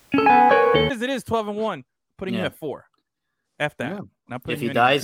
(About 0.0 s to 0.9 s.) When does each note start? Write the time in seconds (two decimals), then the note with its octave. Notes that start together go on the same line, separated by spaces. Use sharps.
0.14 C#4 A4
0.26 B3 G#5
0.51 A#4 B4 C#5
0.74 D#2 A4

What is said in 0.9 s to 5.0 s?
as it is, 12 and one, putting you Yeah. at four. F that. Yeah. Not putting If he dies,